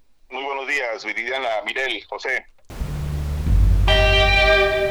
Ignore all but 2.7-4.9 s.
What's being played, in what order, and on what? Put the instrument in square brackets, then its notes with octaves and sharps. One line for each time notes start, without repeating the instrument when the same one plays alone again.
[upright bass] D2
G1 F2
[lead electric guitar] G4 [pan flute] D#5